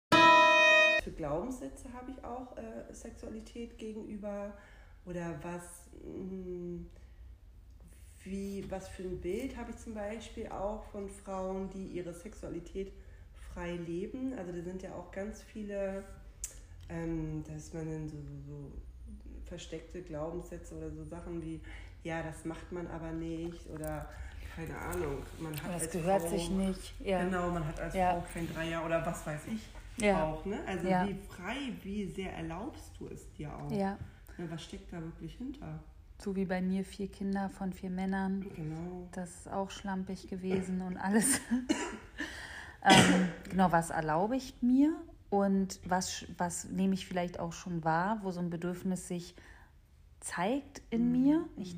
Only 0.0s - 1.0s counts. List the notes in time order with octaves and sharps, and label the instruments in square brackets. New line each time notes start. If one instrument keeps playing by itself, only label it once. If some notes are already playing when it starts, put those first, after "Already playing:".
[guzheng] E4 [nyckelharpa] D#5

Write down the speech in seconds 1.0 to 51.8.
für Glaubenssätze habe ich auch äh, Sexualität gegenüber oder was. Mh, hm, wie, was für ein Bild habe ich zum Beispiel auch von Frauen, die ihre Sexualität frei leben. Also da sind ja auch ganz viele, ähm, dass man dann so, so, so versteckte Glaubenssätze oder so Sachen wie, ja, das macht man aber nicht oder keine Ahnung, man hat das als gehört Frau, sich nicht. Ja. Genau, man hat als ja. Frau kein Dreier oder was weiß ich ja. auch. Ne? Also wie frei, wie sehr erlaubst du es dir auch? Ja. was steckt da wirklich hinter? So wie bei mir vier Kinder von vier Männern. Genau. Das ist auch schlampig gewesen und alles. ähm, genau, was erlaube ich mir und was, was nehme ich vielleicht auch schon wahr, wo so ein Bedürfnis sich zeigt in mhm. mir. Ich